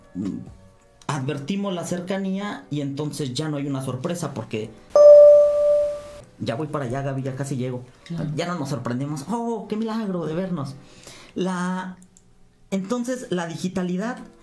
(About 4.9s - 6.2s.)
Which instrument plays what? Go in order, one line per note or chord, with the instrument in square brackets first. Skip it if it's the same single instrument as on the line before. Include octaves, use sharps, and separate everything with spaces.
[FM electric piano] D5